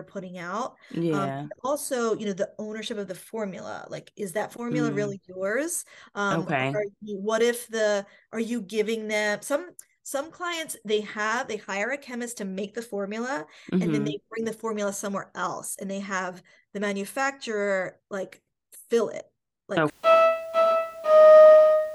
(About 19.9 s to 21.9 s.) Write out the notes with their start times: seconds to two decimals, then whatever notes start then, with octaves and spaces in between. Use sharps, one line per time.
20.05 E5
20.55 E5
21.05 D#5